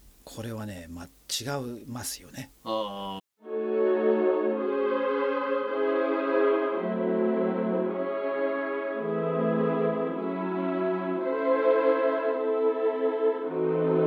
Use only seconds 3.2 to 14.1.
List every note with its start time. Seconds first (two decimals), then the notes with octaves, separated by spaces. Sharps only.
3.43 A3 D#4 F#4 A4 C#5
4.55 C#4 G#4 C5
5.66 C#4 E4 G#4 C5
6.77 F#3 A3 C4 E4
7.89 C#4 E4 G#4 C#5
9.00 E3 A3 C4 E4 G#4
10.11 F#3 C#4 E4
11.23 C#4 E4 A4 C5
12.34 C4 E4 A4
13.45 E3 C4 D#4 F#4 A4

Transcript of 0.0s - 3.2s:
これはね、まあ、違いますよね、う